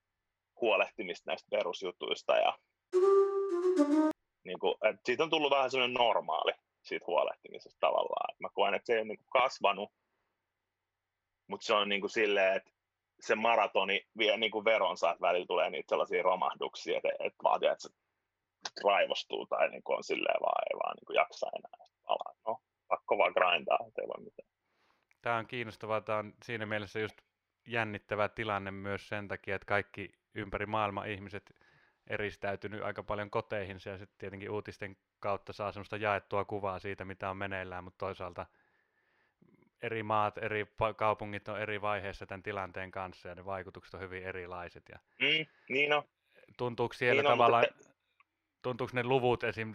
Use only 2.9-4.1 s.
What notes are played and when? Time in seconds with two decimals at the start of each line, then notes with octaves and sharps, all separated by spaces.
2.93 F#4
3.01 G4
3.50 F4
3.62 F#4
3.77 D4
3.91 D#4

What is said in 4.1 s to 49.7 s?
niin kuin, että siitä on tullut vähän semmoinen normaali siitä huolehtimisesta tavallaan. Että mä koen, että se ei ole niin kuin kasvanut, mutta se on niin kuin silleen, että se maratoni vie niin kuin veronsa, että välillä tulee niitä sellaisia romahduksia, että, että vaatii, että se raivostuu tai niin kuin on silleen vaan, ei vaan niin kuin jaksa enää. Palaa. No, pakko vaan grindaa, ei voi mitään. Tämä on kiinnostavaa. Tämä on siinä mielessä just jännittävä tilanne myös sen takia, että kaikki ympäri maailman ihmiset eristäytynyt aika paljon koteihin ja sitten tietenkin uutisten kautta saa semmoista jaettua kuvaa siitä, mitä on meneillään, mutta toisaalta eri maat, eri kaupungit on eri vaiheessa tämän tilanteen kanssa ja ne vaikutukset on hyvin erilaiset. Ja mm, niin on. Tuntuuko siellä niin tavallaan, mutta... tuntuuko ne luvut esim.